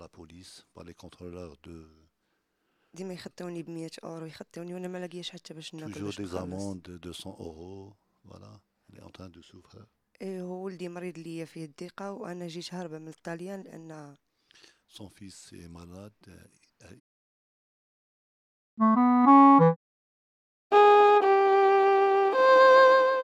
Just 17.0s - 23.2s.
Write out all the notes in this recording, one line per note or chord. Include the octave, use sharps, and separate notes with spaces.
A3
B3
C#4
E3
G#4
G4
C5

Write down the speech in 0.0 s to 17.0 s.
la police, par les contrôleurs de. ديما يخطيوني بمية أورو يخطيوني وأنا ما لاقياش حتى باش ناكل Toujours باش des نخلص amendes de 200 euros. Voilà. Elle est en train de souffrir. إيه هو ولدي مريض ليا فيه الضيقة وأنا جيت هاربة من الطاليان لأن Son fils est malade. euh,